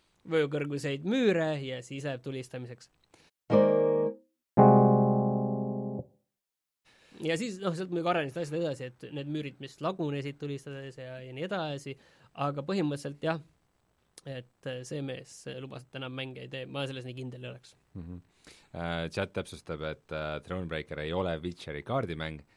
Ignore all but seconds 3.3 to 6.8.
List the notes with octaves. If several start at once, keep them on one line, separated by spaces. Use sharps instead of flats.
D#3 G#3 A#3 C5 D5
C3 G3 G#3 C4 F#4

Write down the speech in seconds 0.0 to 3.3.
vöökõrguseid müüre ja siis läheb tulistamiseks.